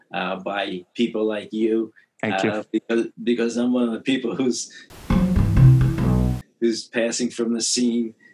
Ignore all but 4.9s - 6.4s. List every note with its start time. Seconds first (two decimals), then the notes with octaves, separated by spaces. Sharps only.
5.10 F3 F#3
5.36 G2 E3
5.56 C3 E3
5.81 E3
5.98 B1